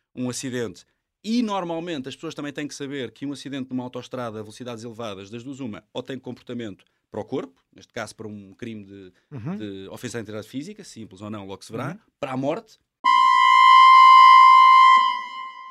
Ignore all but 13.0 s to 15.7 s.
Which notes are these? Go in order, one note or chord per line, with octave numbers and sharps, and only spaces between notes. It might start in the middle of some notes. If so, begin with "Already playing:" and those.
B5 C6